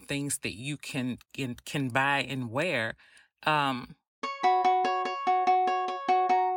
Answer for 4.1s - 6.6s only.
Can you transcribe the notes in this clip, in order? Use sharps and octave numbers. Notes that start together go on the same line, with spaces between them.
C#5 C#6
F#4 B5
F#4
C#5
C#5
F#4
F#4
C#5
C#5
F#4
F#4 A#5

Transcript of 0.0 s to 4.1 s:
things that you can can, can buy and wear um,